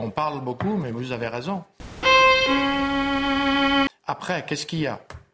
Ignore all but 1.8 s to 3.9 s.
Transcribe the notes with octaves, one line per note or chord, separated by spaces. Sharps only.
C5
C#4